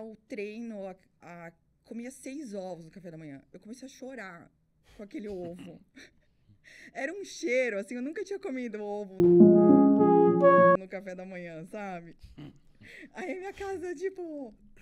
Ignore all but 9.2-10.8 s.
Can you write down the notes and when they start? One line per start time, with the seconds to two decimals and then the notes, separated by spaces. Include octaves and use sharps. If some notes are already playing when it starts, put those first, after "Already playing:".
Already playing: F3
9.40 G#3
9.55 G#4
9.69 C#4
9.99 F3 G#4
10.27 F3
10.43 C#5
10.58 F3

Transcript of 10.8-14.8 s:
no café da manhã, sabe? Aí minha casa, tipo,